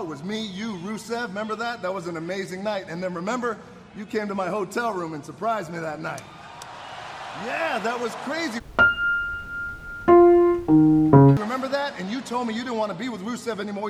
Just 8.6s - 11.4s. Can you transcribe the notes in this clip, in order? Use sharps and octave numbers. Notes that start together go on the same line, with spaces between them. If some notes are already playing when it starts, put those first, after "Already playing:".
F6
F4
D#3
C#3